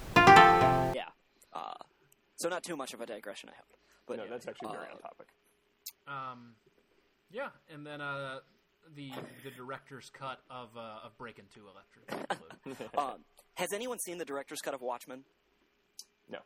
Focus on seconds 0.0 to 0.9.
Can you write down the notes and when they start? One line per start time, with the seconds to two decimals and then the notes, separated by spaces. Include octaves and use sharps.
0.16 F4
0.27 G4
0.36 F3 A4
0.61 C3